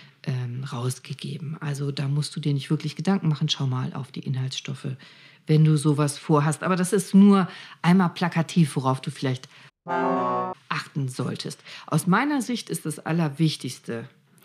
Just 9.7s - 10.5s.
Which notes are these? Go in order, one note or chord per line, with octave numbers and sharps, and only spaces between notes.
C3 F3
F#3
B2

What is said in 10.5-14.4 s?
achten solltest. Aus meiner Sicht ist das Allerwichtigste,